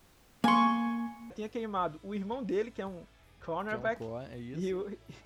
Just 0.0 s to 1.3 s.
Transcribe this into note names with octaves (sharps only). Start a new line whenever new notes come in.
A#3 G#5 C6 C#6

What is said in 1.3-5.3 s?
tinha queimado o irmão dele, que é um cornerback, é e, o,